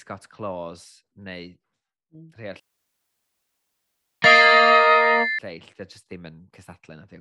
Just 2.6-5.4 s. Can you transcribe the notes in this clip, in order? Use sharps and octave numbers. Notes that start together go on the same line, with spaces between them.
A#3 D#5 A6 C7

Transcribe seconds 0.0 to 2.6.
Scott Claus neu Hmm. rhai o'r